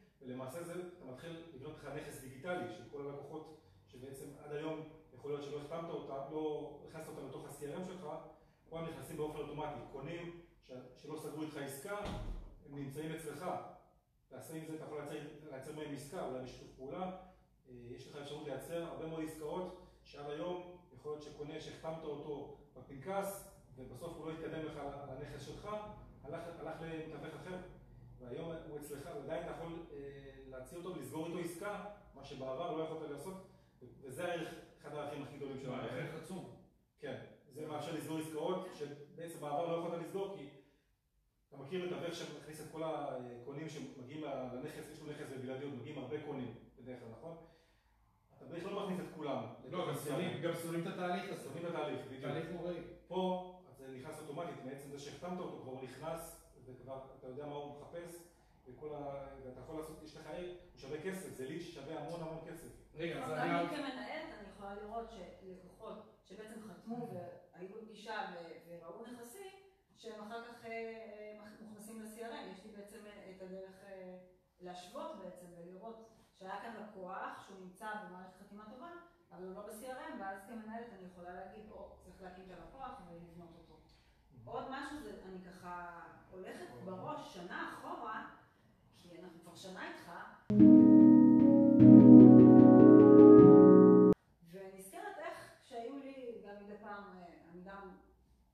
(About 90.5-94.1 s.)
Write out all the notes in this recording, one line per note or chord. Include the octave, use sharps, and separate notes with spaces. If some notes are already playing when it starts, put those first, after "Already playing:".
Already playing: B2 G#3
B3 D#4
C#4
B3
C#4
B2 G#3 B3 D#4
B3 D#4
C#4 F#4
C#4 F#4
C#4 F#4
D#4 G#4
D#4 G#4
D#4 G#4
C#3 F#3 C#4 F#4